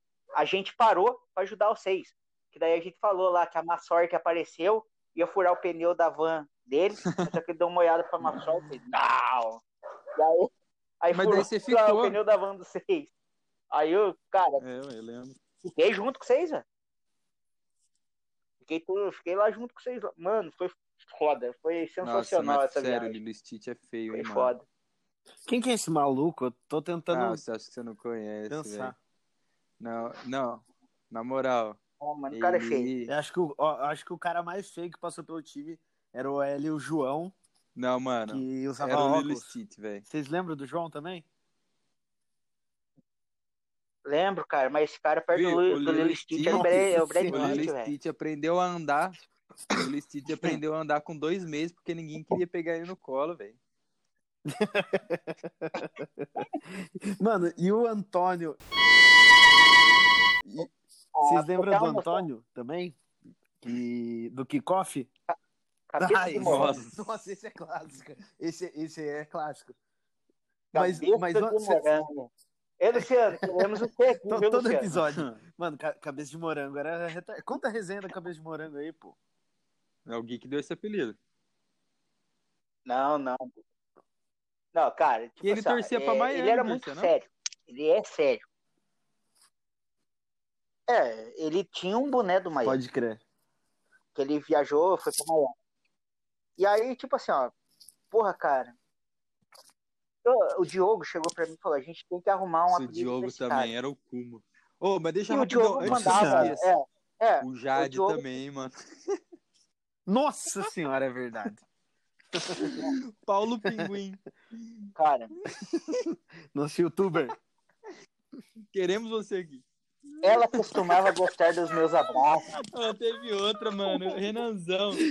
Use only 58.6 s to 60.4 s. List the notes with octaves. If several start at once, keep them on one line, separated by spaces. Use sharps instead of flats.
B5 C#6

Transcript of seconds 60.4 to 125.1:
e- Ah, Vocês lembram pra do Antônio também? Que, do kickoff? Cabeça Ai, de morango. nossa. Nossa, esse é clássico. Esse, esse é clássico. Mas, Cabeça mas de você- morango. Ei, Luciano, queremos o quê viu, todo Luciano? episódio. Mano, ca- cabeça de morango era. Conta a resenha da cabeça de morango aí, pô. É o Gui que deu esse apelido. Não, não. Não, cara. Tipo E ele assim, ó, torcia pra é, Miami, Ele era muito não? sério. Ele é sério. É, ele tinha um boné do Miami. Pode crer. Que ele viajou, foi pra Miami. E aí, tipo assim, ó. Porra, cara. eu- o Diogo chegou pra mim e falou: a gente tem que arrumar um apelido pra Diogo esse também cara. era o Kuma. Ô, mas deixa E o rapidão, Diogo antes mandava. eu esqueça. É, é. O Jade o Diogo- também, mano. Nossa senhora, é verdade. Paulo Pinguim. Cara, Nosso youtuber. Queremos você aqui. ela costumava gostar dos meus abraços. Ah, teve outra, mano. Renanzão,